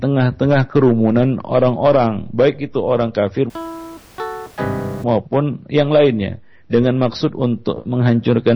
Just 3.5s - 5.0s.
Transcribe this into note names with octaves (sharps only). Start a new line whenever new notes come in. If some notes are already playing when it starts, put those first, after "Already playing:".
E4
F#4 A4
G#1 G2 C3 B4 D#5 G#5